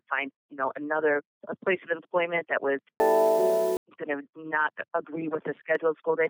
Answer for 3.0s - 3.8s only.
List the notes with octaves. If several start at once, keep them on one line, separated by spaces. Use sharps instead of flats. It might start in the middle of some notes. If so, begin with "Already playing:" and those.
Already playing: G3 B3 E4 A4 B4
F#3 A3 E4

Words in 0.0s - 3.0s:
find, you know, another a place of employment that was